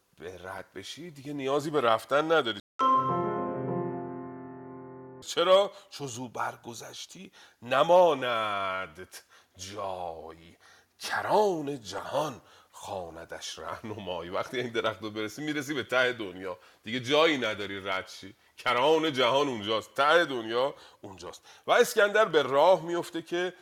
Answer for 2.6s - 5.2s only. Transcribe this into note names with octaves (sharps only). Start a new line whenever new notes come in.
C4 C6 E6
C3
F3
G#3
C4
C3
F3